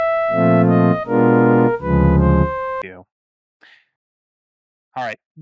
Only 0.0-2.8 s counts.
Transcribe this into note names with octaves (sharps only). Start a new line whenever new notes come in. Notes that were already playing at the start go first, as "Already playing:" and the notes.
Already playing: E5
A#2 F3 A3 C4 F4
D#5
B2 G#3 B3 D4 F4 A#4
D2 C#3 F3 G#3 B4
C5